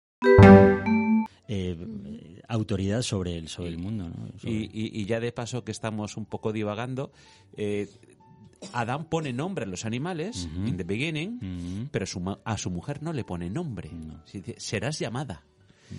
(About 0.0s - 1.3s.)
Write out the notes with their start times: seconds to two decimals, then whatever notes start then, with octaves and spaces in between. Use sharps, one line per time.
0.22 B3 G4 B4
0.38 G2 G3
0.86 A3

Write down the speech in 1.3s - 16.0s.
eh, autoridad sobre el, sobre el mundo. ¿no? Sobre- Y, y- y ya de paso que estamos un poco divagando, eh, Adán pone nombre a los animales, in the beginning, pero su a su mujer no le pone nombre. Serás llamada.